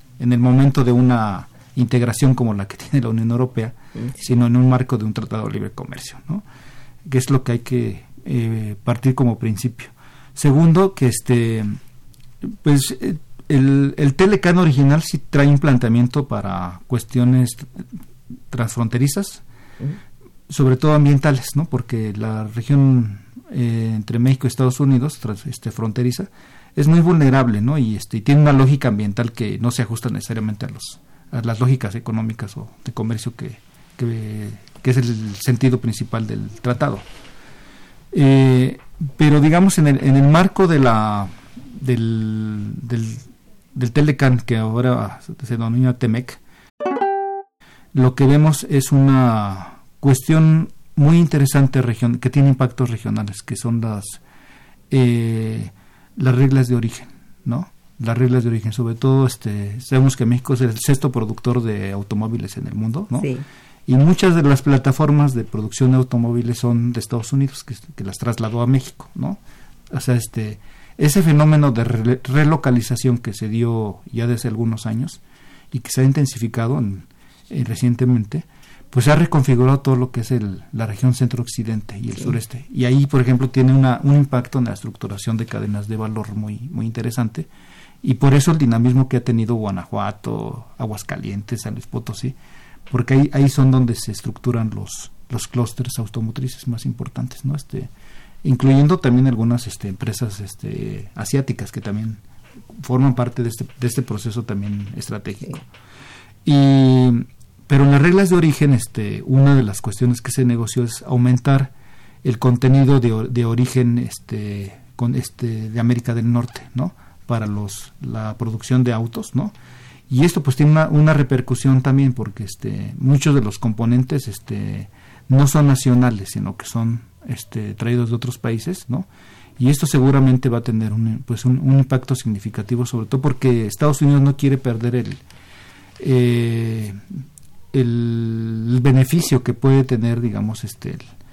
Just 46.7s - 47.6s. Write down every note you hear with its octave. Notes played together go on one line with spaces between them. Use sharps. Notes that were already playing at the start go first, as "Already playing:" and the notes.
D5
F#4
C#4
B4
G4